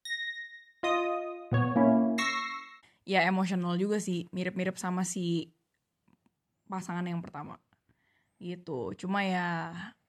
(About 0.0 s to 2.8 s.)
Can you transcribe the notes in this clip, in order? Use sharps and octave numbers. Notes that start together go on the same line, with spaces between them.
A#6
F4 D#5 D#6
A#2 B3 C#5
A#3 C#4 E4
C#6 E6 A#6 C7